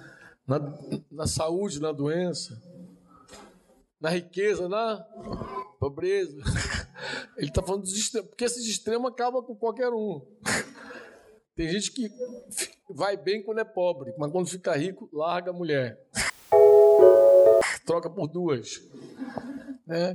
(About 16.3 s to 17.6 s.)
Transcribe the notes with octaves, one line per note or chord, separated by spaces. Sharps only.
G#4 B4 E5 G#5
F#4 A4 C#5
A4 E5